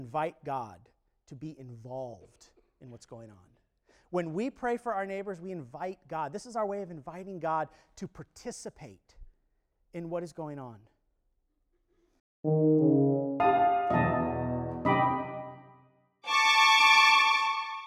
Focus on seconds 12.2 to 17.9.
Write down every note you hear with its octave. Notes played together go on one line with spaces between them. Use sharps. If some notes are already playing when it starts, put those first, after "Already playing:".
D#3
C#3
G4 F5 A5 D#6
E2 B2 D#5 E5 A5
C3 D#5 G5 B5 D6
A5 C#6 D6